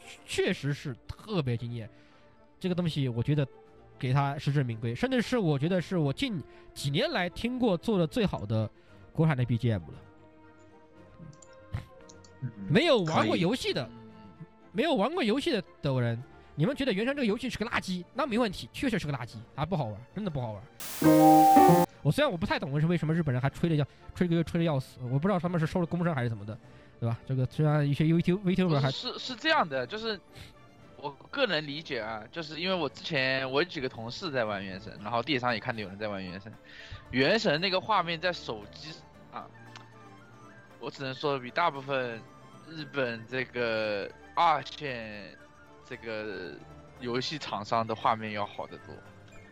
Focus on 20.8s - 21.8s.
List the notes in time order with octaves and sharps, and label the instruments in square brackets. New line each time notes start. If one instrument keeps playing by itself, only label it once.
[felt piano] D#3 D#4 C5
[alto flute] G5
[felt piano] D4 F#4
F3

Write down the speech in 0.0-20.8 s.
确实是特别惊艳。这个东西我觉得给他实至名归，甚至是我觉得是我近几年来听过做的最好的 国产的 BGM 了。没有玩过游戏的，没有玩过游戏的的人，你们觉得原神这个游戏是个垃圾？那没问题，确实是个垃圾，啊，不好玩，真的不好玩。